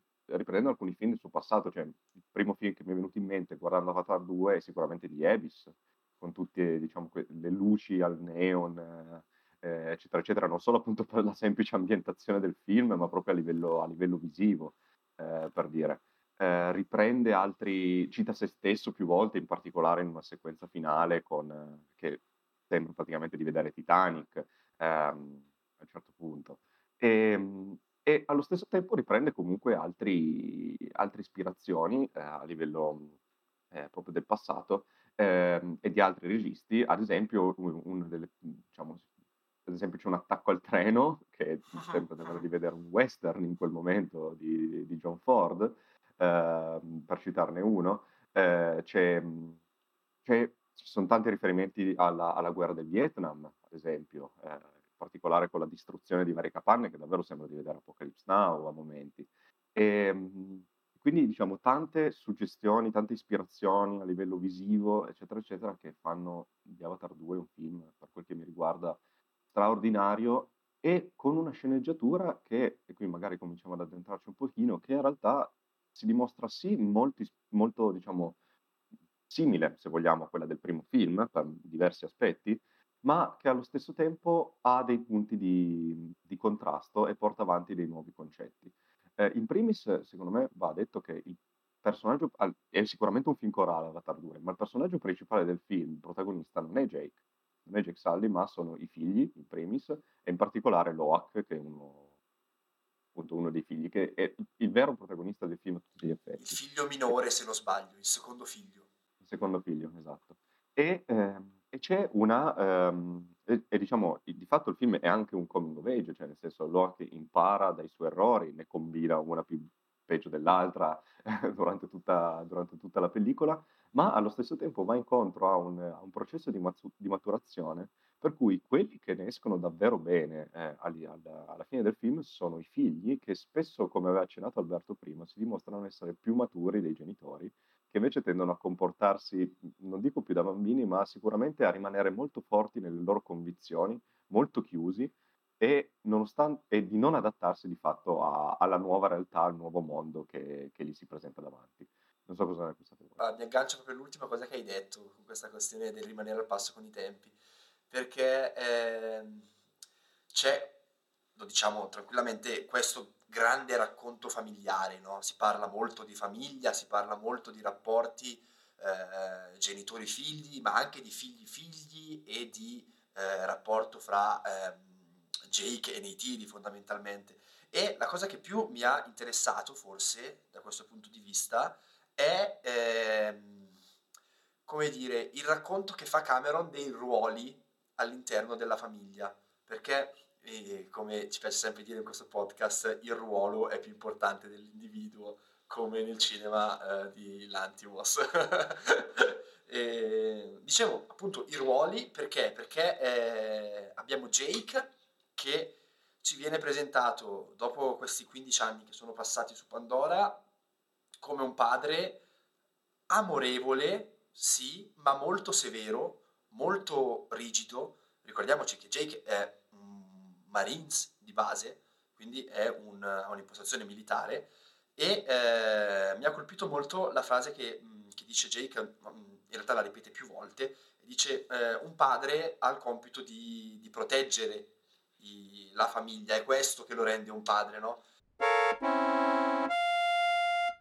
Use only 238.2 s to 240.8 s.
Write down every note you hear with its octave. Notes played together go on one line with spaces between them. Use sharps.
A4 A#4 C#5 F5
C4 C#4 E4
F5